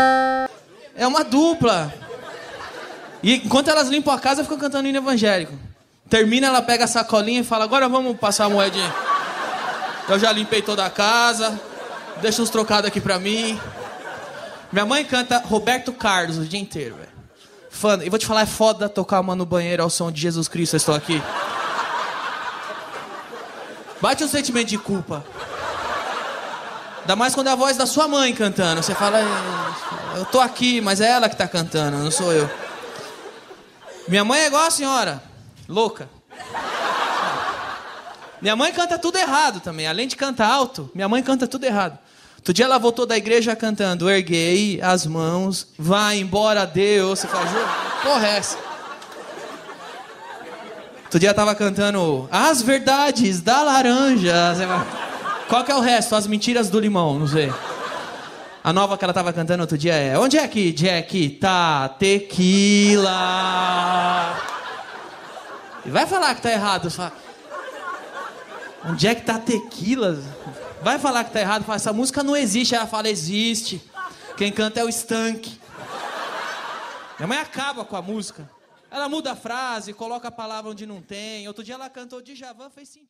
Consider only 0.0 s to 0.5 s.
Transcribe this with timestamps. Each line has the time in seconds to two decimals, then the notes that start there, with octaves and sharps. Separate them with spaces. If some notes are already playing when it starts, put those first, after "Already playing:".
Already playing: C4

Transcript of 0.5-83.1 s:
É uma dupla. E enquanto elas limpam a casa, ficam cantando hino evangélico. Termina, ela pega a sacolinha e fala: Agora vamos passar a moedinha. Eu já limpei toda a casa. Deixa uns trocados aqui pra mim. Minha mãe canta Roberto Carlos o dia inteiro, velho. Fã, e vou te falar, é foda tocar uma no banheiro ao som de Jesus Cristo, eu estou aqui. Bate um sentimento de culpa. Ainda mais quando é a voz da sua mãe cantando. Você fala, "É, eu tô aqui, mas é ela que tá cantando, não sou eu. Minha mãe é igual a senhora, louca. Minha mãe canta tudo errado também. Além de cantar alto, minha mãe canta tudo errado. Outro dia ela voltou da igreja cantando Erguei as mãos, vai embora Deus. Você fala, "Ju, porra é essa? Outro dia tava cantando As verdades da laranja. Qual que é o resto? As mentiras do limão, não sei. A nova que ela tava cantando outro dia é Onde é que Jack tá tequila? E vai falar que tá errado. Fala, Onde é que tá tequila? Vai falar que tá errado. Fala, essa música não existe. Ela fala, existe. Quem canta é o Stank. Minha mãe acaba com a música. Ela muda a frase, coloca a palavra onde não tem. Outro dia ela cantou Djavan, fez sentido.